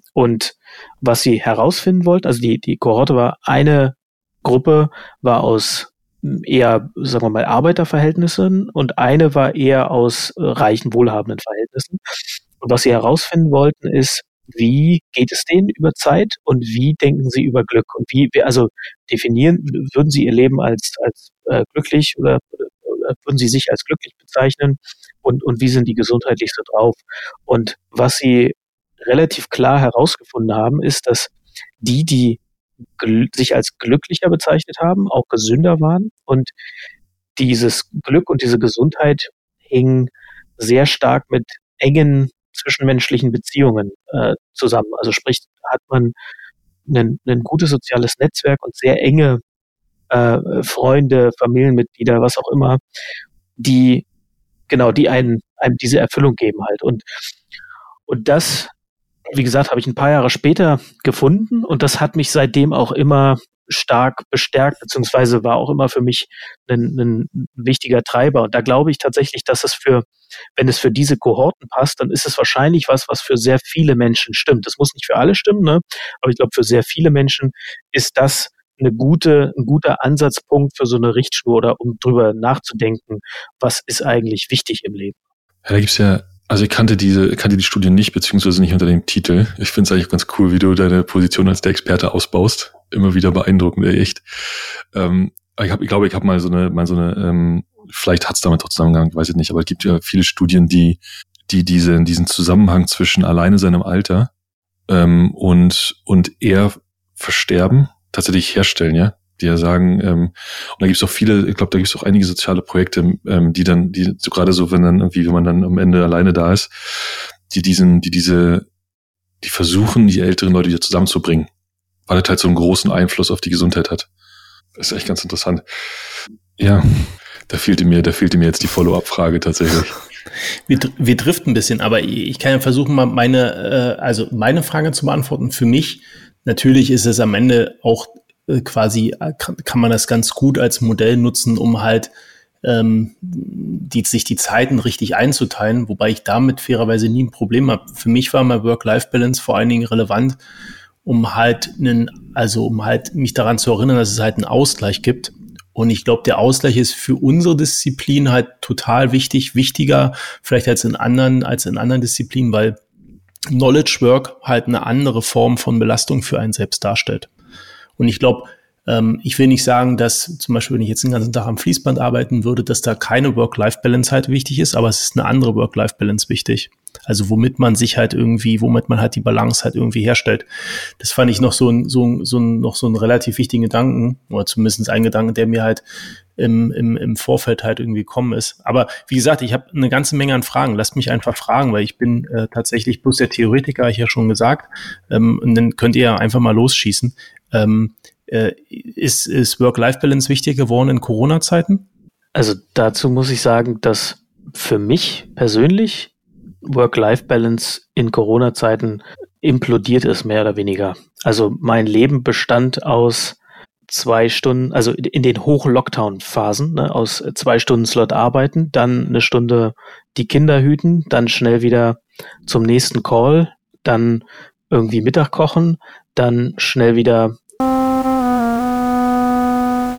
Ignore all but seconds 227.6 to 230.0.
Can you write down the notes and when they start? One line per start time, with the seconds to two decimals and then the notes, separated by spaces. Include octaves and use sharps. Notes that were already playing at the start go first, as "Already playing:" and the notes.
Already playing: C4
228.03 C4
228.22 B3
228.39 A#3
228.59 B3